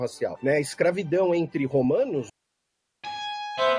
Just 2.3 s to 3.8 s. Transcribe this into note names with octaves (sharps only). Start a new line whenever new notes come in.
G#5
B3 C5 E5